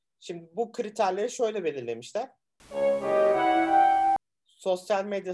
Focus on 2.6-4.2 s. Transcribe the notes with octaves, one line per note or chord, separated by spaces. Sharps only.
C#2 C#5
F#1 C#3 G4 C#5 D#5
E4 F#5
G5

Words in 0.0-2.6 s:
şimdi bu kriterleri şöyle belirlemişler.